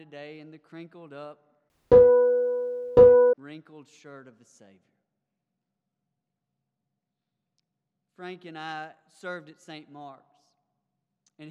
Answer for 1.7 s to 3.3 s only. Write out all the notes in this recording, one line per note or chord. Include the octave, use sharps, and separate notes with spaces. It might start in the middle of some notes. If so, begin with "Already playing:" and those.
B4
B4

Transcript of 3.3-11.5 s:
wrinkled shirt of the Savior? Frank and I served at St. Mark's. And